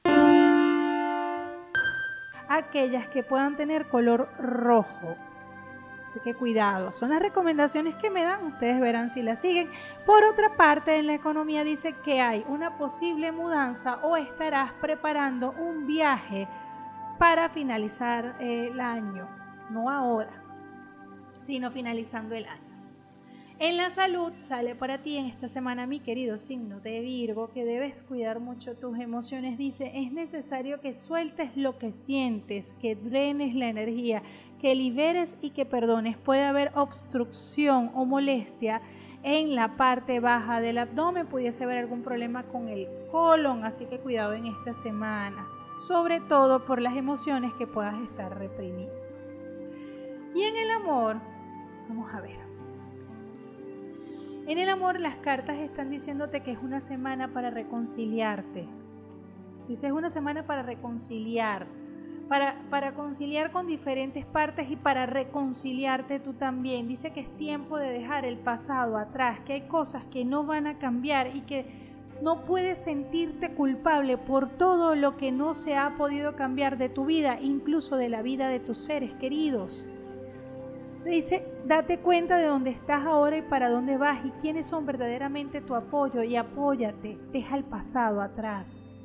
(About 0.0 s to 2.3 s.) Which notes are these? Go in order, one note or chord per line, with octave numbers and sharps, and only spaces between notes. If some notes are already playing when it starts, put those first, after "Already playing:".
D4 F4
G6